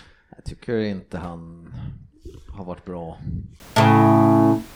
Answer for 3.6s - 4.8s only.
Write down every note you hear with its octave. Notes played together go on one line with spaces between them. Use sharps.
A2 C#3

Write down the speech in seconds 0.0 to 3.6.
Jag tycker inte han har varit bra